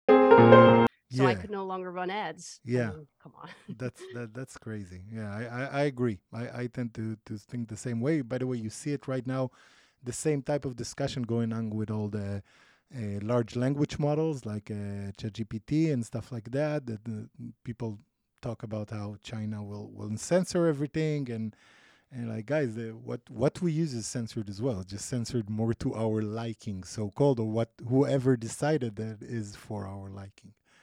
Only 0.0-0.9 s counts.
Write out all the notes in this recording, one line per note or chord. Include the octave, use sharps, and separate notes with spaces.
C4 G#4
A#4
A#2
C5
A#2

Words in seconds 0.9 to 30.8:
so I could no longer run ads. I Yeah. mean, come on. that's that, that's crazy yeah I, I, I agree I, I tend to to think the same way by the way you see it right now the same type of discussion going on with all the uh, large language models like uh, ChatGPT and stuff like that that uh, people talk about how China will will censor everything and and like guys the, what what we use is censored as well just censored more to our liking so called or what whoever decided that is for our liking